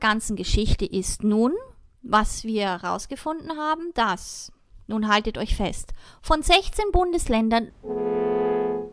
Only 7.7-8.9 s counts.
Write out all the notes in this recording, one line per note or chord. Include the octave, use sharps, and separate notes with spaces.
F3 A3 B3 G#4